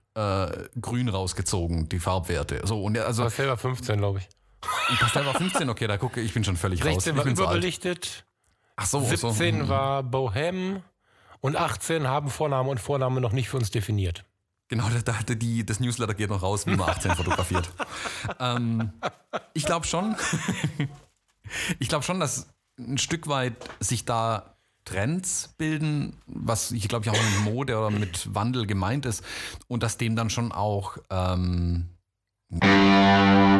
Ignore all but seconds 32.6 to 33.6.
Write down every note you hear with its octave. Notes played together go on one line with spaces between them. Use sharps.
G2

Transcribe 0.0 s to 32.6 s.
äh, grün rausgezogen, die Farbwerte. So, und also, Pastell war 15, glaube ich. Pastell war 15, okay, da gucke ich, bin schon völlig 16 raus. 16 war überbelichtet. Ach so, 17 so. war Bohem und 18 haben Vorname und Vorname noch nicht für uns definiert. Genau, da, da, die, das Newsletter geht noch raus, wie man 18 fotografiert. ähm, ich glaube schon, ich glaube schon, dass ein Stück weit sich da Trends bilden, was ich glaube ich auch mit Mode oder mit Wandel gemeint ist und dass dem dann schon auch ähm,